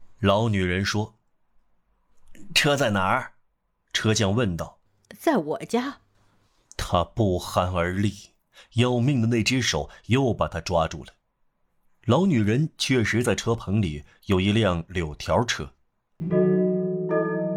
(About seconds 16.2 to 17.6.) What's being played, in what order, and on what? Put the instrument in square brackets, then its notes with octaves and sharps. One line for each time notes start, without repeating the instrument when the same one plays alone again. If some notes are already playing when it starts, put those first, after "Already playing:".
Already playing: [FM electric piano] D#3 E3 F#3 G3
[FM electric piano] D#3 F#3 [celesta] F#4 A4 D#5
[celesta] E4 A4 D#5